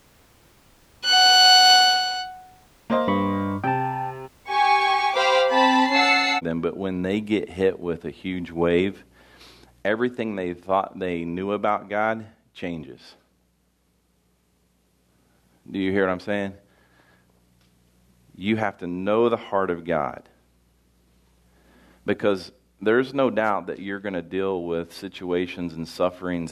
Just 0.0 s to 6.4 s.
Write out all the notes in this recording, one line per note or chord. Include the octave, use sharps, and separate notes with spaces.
F#5 F#6
A#3 C5 D#5
G2 B5 C#6
C3 G5 A5
G4 G#5 C#6
G4 C5 F5 B5 D6 F6
C4 A5 B5
C#4 F#5 A5 E6 C7 C#7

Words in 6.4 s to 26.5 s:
them. But when they get hit with a huge wave, everything they thought they knew about God changes. Do you hear what I'm saying? You have to know the heart of God. Because there's no doubt that you're going to deal with situations and sufferings